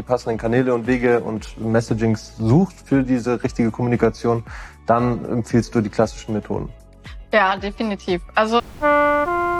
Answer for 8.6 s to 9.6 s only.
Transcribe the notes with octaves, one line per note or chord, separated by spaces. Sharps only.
D4
F4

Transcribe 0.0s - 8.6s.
passenden Kanäle und Wege und Messagings sucht für diese richtige Kommunikation, dann empfiehlst du die klassischen Methoden. Ja, definitiv. Also